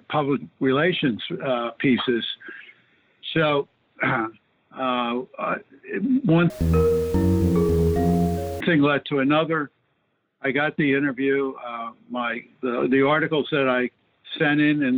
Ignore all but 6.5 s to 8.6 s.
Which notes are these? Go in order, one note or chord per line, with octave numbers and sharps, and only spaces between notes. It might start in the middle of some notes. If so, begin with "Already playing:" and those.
Already playing: F#4 D#5
E2
A#4
F#2 E4
F2
G#4
E2
F2 F5
C#5